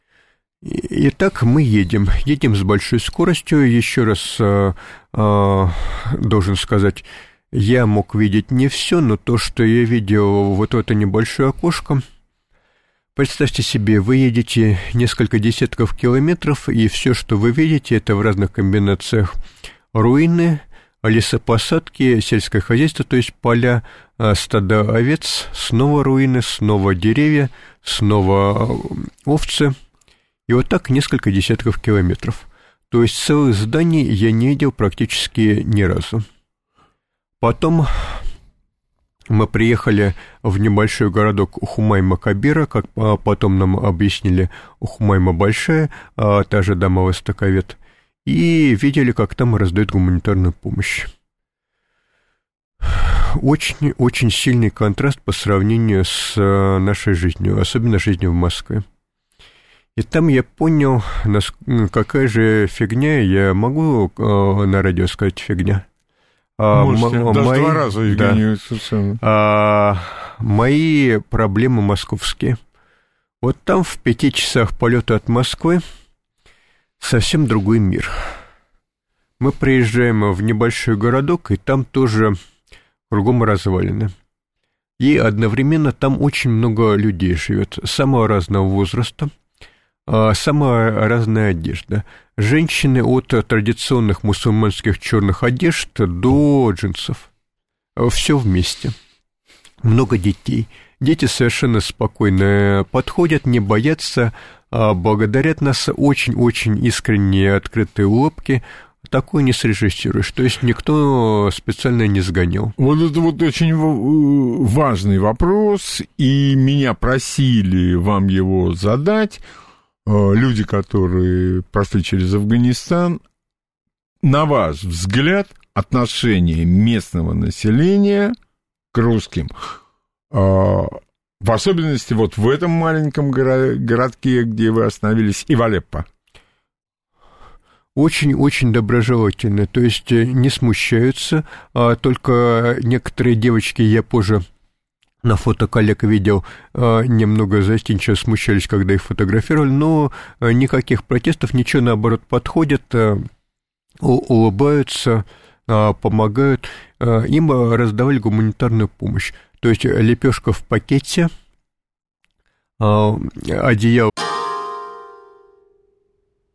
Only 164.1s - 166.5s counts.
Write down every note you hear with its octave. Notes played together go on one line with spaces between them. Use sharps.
F4 G4 G#4 A#4